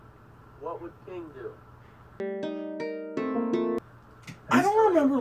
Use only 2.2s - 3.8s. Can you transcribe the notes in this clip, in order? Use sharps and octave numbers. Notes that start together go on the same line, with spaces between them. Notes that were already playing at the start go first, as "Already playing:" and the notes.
Already playing: G3 A3
D#4
A#4
A3 C4
A#3
F3 A3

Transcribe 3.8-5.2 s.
I don't remember